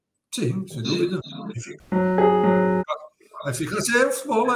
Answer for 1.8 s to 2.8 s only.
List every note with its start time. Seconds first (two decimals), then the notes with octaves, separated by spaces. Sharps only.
1.92 F#3
2.18 G#4
2.44 F#3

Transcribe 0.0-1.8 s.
Sim, sem dúvida.